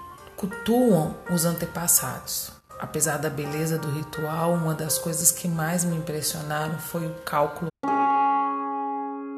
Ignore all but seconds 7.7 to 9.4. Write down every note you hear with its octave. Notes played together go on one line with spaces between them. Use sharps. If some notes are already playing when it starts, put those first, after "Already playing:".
C#4 G#4